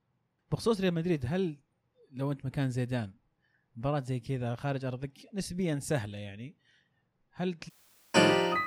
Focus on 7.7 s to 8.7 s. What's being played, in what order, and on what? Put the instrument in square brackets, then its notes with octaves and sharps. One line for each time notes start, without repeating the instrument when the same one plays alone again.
[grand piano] A2 D#3 G3 [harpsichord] F3 D4 D#4
[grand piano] G4
D#6 B6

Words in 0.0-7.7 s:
بخصوص ريال مدريد هل لو أنت مكان زيدان مباراة زي كذا خارج أرضك نسبيا سهلة يعني؟ هل